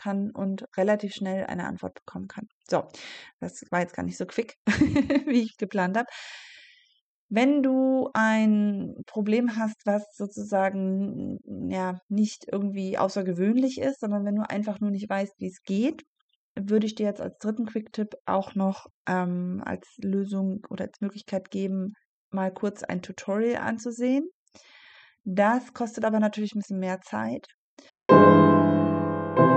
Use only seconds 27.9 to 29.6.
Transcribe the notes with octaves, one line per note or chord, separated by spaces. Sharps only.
G2 E3 G#3 C5
C3 E3 C5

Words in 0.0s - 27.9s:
kann und relativ schnell eine Antwort bekommen kann. So, das war jetzt gar nicht so quick, wie ich geplant habe. Wenn du ein Problem hast, was sozusagen ja nicht irgendwie außergewöhnlich ist, sondern wenn du einfach nur nicht weißt, wie es geht, würde ich dir jetzt als dritten Quick-Tipp auch noch ähm, als Lösung oder als Möglichkeit geben, mal kurz ein Tutorial anzusehen. Das kostet aber natürlich ein bisschen mehr Zeit